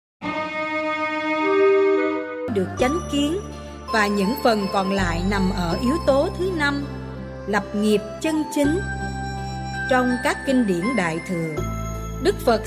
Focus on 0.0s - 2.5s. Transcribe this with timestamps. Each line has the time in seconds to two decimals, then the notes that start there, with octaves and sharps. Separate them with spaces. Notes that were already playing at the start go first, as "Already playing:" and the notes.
0.23 D#4
1.40 G4
1.97 B4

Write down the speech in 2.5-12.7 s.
được chánh kiến và những phần còn lại nằm ở yếu tố thứ năm, lập nghiệp chân chính. Trong các kinh điển đại thừa đức phật